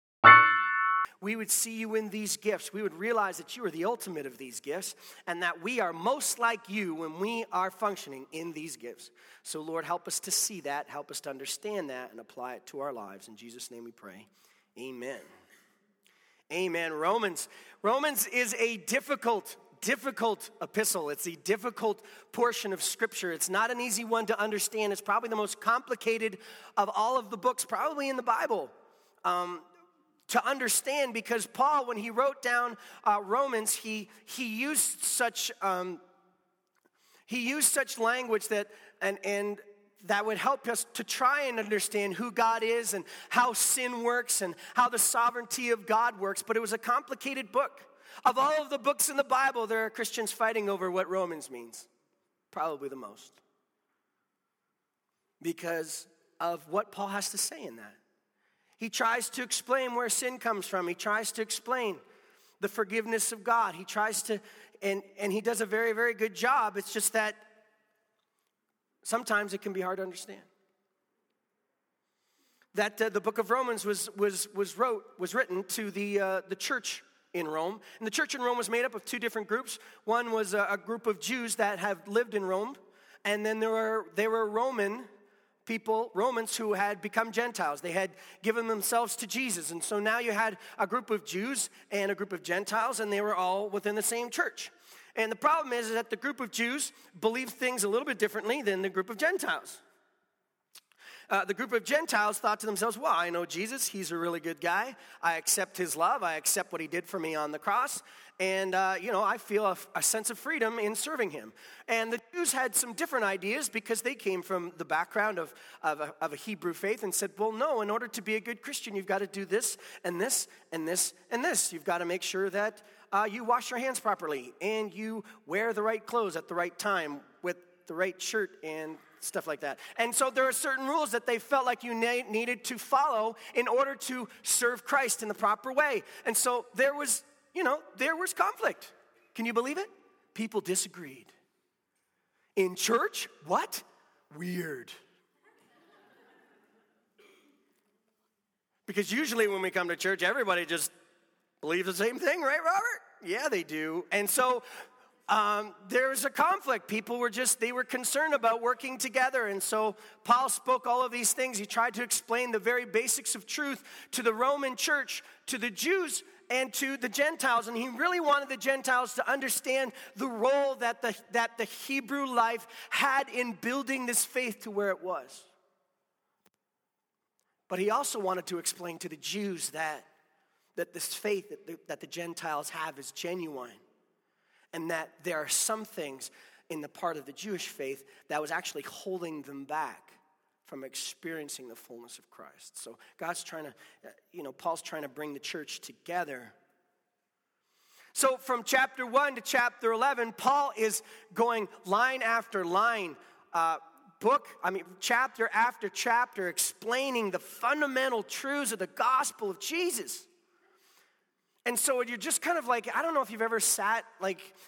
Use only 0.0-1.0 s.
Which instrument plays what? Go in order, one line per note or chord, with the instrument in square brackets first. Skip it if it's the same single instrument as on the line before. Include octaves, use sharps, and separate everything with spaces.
[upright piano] C#6 E6 F#6 A6 C7 C#7